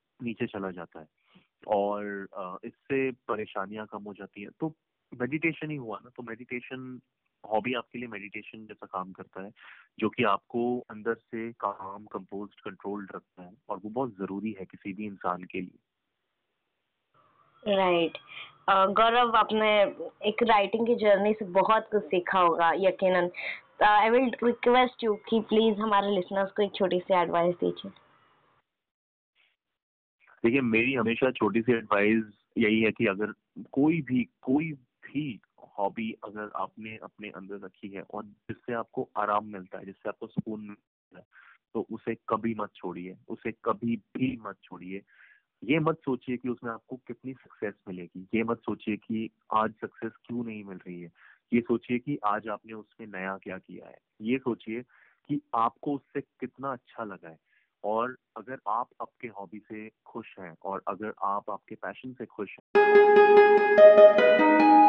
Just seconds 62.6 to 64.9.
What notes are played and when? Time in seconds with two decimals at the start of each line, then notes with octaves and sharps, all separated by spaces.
62.75 G#4
62.95 G#4
63.16 G#4
63.37 G#4
63.57 G#4
63.78 D#5
63.97 D#5
64.18 B4
64.39 D#4
64.60 G#5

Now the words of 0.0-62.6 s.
नीचे चला जाता है। और इससे परेशानियाँ कम हो जाती हैं। तो मेडिटेशन ही हुआ ना तो मेडिटेशन हॉबी आपके लिए मेडिटेशन जैसा काम करता है जो कि आपको अंदर से काम कंपोज कंट्रोल्ड रखता है और वो बहुत ज़रूरी है किसी भी इंसान के लिए। Right right. गौरव आपने एक राइटिंग की जर्नी से बहुत कुछ सीखा होगा यकीनन। आई विल रिक्वेस्ट यू कि प्लीज़ हमारे लिसनर्स को एक छोटी सी एडवाइस दीजिए। देखिए मेरी हमेशा छोटी सी एडवाइस यही है कि अगर कोई भी कोई भी हॉबी अगर आपने अपने अंदर रखी है और जिससे आपको आराम मिलता है, जिससे आपको सुकून मिलता है तो उसे कभी मत छोड़िए, उसे कभी भी मत छोड़िए। ये मत सोचिए कि उसमें आपको कितनी सक्सेस मिलेगी। ये मत सोचिए कि आज सक्सेस क्यों नहीं मिल रही है। ये सोचिए कि आज आपने उसमें नया क्या किया है। ये सोचिए कि आपको उससे कितना अच्छा लगा है। और अगर आप आपके हॉबी से खुश हैं और अगर आप आपके पैशन से खुश